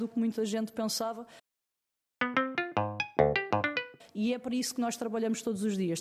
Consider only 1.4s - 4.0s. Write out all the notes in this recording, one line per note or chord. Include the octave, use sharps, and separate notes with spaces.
B3
C4
F4
G#2
G#5
D2
G4
G#2
D4
B4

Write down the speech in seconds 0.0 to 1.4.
do que muita gente pensava.